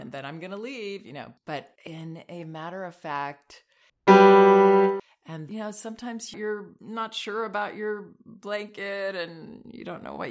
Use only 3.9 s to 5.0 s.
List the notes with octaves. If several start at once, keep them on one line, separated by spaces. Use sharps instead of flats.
F#3 G3 G4 B4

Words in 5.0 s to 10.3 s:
and, you know, sometimes you're not sure about your blanket and you don't know what